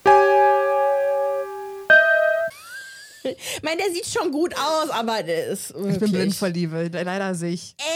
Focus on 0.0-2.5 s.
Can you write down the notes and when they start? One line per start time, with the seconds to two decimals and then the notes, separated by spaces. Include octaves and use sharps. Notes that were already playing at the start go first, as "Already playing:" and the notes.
0.06 G4 C#5 G#5
1.90 D#5 E5 G6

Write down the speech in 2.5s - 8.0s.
Ich meine, der sieht schon gut aus, aber der ist wirklich Ich bin blind vor Liebe. Leider sehe ich.